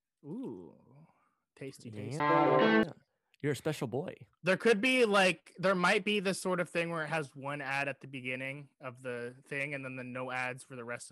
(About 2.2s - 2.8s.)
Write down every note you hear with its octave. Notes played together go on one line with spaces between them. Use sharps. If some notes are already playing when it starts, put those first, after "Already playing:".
Already playing: D3
E3
C3
E3 A3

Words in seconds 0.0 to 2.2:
Ooh, tasty, tasty.